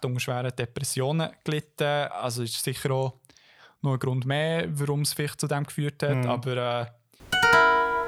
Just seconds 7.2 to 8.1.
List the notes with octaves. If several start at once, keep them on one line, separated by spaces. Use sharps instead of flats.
F#5
A#4
E4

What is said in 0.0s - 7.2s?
unter schweren Depressionen gelitten. Also ist sicher auch noch ein Grund mehr, warum es vielleicht zu dem geführt hat. Mhm. Aber äh,